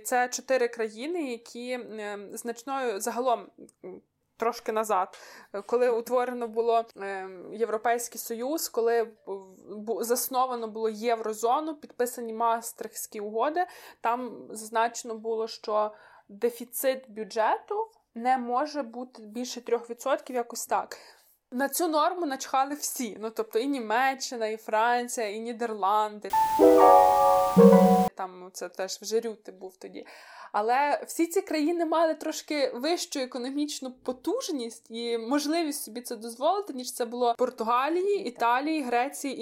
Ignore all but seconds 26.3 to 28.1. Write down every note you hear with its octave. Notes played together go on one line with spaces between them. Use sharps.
A5
D#4 G4 B4 E5
C#5 F#5 G#5 A#5 C#6 D6
F#3 G3 A#4 C5 C#5
F#5 B5